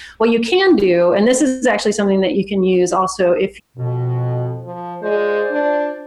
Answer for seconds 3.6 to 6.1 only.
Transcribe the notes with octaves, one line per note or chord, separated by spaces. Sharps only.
F2 B2
F3
G#3 F4 C5 D5
D4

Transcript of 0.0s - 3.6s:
what you can do, and this is actually something that you can use also if